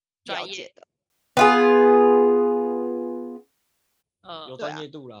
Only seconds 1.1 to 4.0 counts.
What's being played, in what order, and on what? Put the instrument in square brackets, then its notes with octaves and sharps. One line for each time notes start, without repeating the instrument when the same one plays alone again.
[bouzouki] B3 F4 G#4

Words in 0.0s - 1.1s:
了解的，